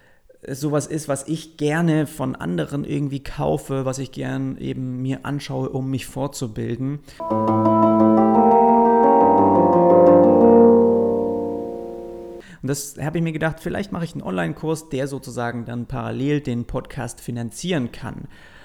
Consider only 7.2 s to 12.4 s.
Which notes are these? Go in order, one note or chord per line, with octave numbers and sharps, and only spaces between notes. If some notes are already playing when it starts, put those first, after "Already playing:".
Already playing: E4
A2
A2
E4
E4
A2
G4
A#3
A#3
A#3
G4
C#4
G2
G2
F3
F3
G2
G2
A#3
A#3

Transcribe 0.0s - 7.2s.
sowas ist, was ich gerne von anderen irgendwie kaufe, was ich gern eben mir anschaue, um mich fortzubilden.